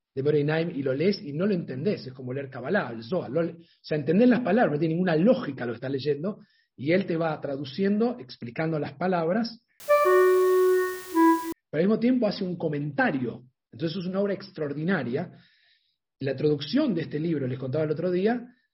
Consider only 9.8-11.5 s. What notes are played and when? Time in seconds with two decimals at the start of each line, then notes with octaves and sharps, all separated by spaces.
9.90 D5
10.05 F#4
11.15 E4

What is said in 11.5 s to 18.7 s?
pero al mismo tiempo hace un comentario. Entonces es una obra extraordinaria. La traducción de este libro, les contaba el otro día,